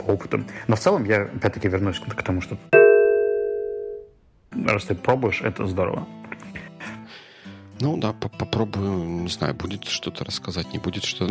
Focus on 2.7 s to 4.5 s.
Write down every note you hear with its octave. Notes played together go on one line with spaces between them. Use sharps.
F#4 G#4 A#4 E5 G6 E7